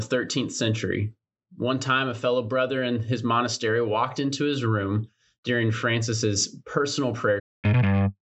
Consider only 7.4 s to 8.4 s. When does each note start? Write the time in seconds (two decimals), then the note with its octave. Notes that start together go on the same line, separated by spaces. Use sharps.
7.65 G#2
7.74 B2
7.83 G2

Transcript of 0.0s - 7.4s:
13th century. One time, a fellow brother in his monastery walked into his room during Francis's personal prayer